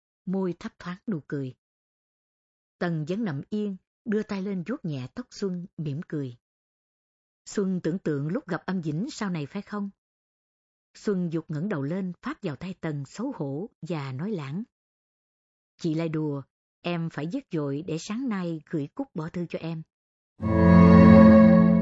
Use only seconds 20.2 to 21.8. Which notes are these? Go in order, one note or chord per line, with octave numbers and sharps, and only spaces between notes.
F2 A2 F3 C#5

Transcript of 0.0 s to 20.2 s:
môi thấp thoáng nụ cười. Tần vẫn nằm yên, đưa tay lên vuốt nhẹ tóc Xuân, mỉm cười. Xuân tưởng tượng lúc gặp âm dĩnh sau này phải không? Xuân dục ngẩng đầu lên, phát vào tay Tần xấu hổ và nói lãng. Chị lại đùa, em phải dứt dội để sáng nay gửi cúc bỏ thư cho em.